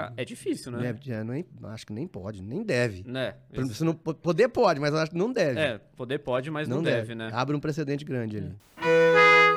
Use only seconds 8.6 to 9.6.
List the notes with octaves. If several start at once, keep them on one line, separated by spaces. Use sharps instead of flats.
E3 B4
G#4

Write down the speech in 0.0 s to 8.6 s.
É difícil, né? né, de- nem- acho que nem pode, nem deve. Se não, poder pode, mas eu acho que não deve. É, poder pode, mas não, deve, né? Abre um precedente grande ali.